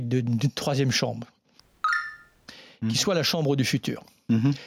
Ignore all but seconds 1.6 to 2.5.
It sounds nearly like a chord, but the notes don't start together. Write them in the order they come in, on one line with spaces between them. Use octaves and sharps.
D#6 F6 A6